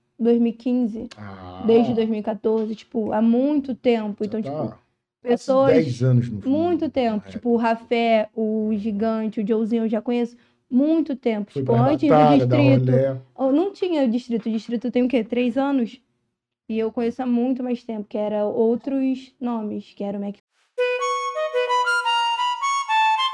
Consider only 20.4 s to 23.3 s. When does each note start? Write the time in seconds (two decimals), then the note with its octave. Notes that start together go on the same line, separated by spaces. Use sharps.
20.78 B4
21.00 C#6
21.35 D#5
21.53 B4
21.69 B5
21.86 F6
22.05 A#5
22.38 B5
22.61 C#6
22.88 A5
23.18 C6